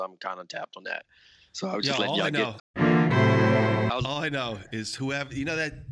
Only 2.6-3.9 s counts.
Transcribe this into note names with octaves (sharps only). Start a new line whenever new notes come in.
D3 E3 A#3 F4
A2 C3 F#3 E4 C5